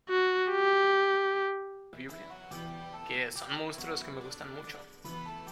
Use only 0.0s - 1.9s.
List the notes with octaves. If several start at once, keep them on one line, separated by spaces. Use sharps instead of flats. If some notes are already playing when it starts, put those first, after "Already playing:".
F#4
G4